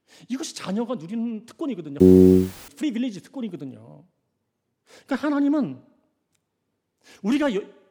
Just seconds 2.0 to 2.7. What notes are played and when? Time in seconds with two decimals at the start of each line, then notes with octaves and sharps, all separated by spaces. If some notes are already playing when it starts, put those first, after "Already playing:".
Already playing: F#2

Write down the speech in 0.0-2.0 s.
이것이 자녀가 누리는 특권이거든요.